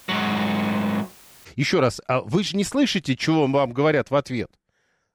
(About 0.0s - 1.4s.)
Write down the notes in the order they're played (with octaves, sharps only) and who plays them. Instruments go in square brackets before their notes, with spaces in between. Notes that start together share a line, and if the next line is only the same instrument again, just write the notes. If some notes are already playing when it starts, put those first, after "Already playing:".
[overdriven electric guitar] G#2 F#3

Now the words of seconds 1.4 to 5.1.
Еще раз, а вы же не слышите, чего вам говорят в ответ?